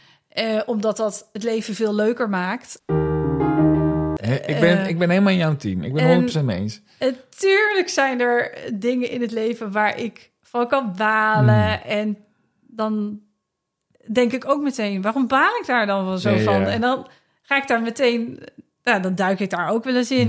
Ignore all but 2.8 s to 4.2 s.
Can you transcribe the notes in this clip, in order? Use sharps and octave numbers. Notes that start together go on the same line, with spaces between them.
D#2 G4 A#4
D#2
C#3
D#3 F4 G#4
D#2 D#4 G4
D#3 D#4 G4
D#2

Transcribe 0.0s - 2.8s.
Eh, omdat dat het leven veel leuker maakt.